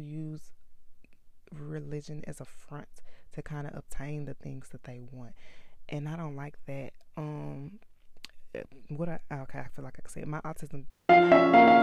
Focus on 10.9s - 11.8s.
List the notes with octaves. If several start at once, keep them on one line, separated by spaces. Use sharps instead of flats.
F3 F5
C#4 E5
A#3 F5
F5